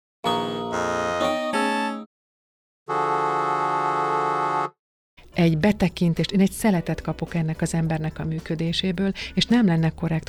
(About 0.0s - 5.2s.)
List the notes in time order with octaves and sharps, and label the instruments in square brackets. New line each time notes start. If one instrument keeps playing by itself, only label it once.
[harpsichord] A#1 B4 C#6 [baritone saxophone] D#3 [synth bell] F5 A#5 D#6
[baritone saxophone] F2 [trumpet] D#5
[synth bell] B3 C#5 C#6 [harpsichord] D#4 G5
[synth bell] A3 G#4 E6 [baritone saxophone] C#4 [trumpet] A5
[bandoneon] D3 F3 F#4 G#4 A4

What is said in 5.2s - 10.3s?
egy betekintést, én egy szeletet kapok ennek az embernek a működéséből, és nem lenne korrekt,